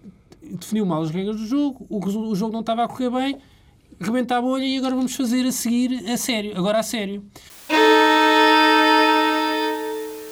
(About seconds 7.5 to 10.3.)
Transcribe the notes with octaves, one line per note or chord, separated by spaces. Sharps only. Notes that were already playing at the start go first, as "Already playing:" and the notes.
D#4 A4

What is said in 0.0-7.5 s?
definiu mal as regras do jogo, o, o jogo não estava a correr bem, rebenta a bolha e agora vamos fazer a seguir a sério, agora a sério.